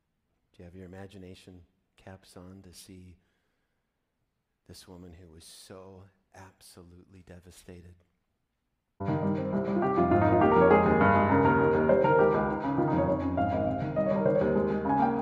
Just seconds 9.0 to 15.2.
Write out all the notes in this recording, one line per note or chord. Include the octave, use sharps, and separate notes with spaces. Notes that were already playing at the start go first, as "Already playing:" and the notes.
Already playing: G2
D#3
G3
C4
C2
G3
F4
C3 G4
F2 F4
G#2 F4
D#4
G#1
F4
A#3 G4
A#4
F2 C#5
G#3 G#4
D#2
G2
G#3
C#3 A#4
D#2 A#4
D#2
D#2
C2 C5
D#3 A#4
C#2 G4
C#2
D#4
C#3
D#3 F4
D#4
F2 C#5
F2 C#5
C#4
G#2 F5
G#1
C3
D#3
G3 D#5
C#5
G3 A#4
D#3 C5
C#5
D#2
G#3
G#3
C#3 G#5
A#3 G5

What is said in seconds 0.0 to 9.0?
Do you have your imagination caps on to see this woman who was so absolutely devastated?